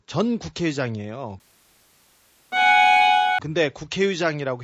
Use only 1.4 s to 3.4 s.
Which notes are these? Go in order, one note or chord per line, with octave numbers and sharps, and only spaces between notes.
F#5 G#5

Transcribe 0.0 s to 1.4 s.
전 국회의장이에요.